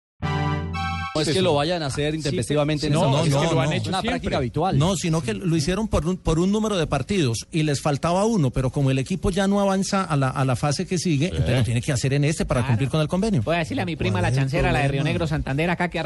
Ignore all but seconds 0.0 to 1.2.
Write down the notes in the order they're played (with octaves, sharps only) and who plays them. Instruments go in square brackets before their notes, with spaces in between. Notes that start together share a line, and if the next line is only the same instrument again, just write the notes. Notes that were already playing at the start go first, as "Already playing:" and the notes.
[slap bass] F2 E3 A3 [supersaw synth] D3 G4 B5
[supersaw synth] G5 C#6 E6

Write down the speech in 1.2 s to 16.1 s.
no es que su- lo vayan a hacer intempestivamente en no, no, es que lo han Es hecho una siempre. práctica habitual. No, sino que lo hicieron por un, por un número de partidos y les faltaba uno, pero como el equipo ya no avanza a la, a la fase que sigue, entonces lo tiene que hacer en este para cumplir con el convenio. Voy a decirle a mi prima, la chancera, la de Río Negro, Santander, acá que